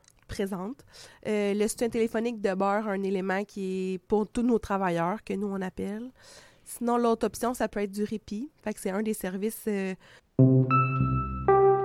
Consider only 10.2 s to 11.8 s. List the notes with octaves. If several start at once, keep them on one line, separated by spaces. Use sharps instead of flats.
C3
E6
C2
G4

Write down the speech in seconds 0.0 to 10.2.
présente. Euh, le soutien téléphonique demeure un élément qui est pour tous nos travailleurs, que nous, on appelle. Sinon, l'autre option, ça peut être du répit. Fait que c'est un des services euh,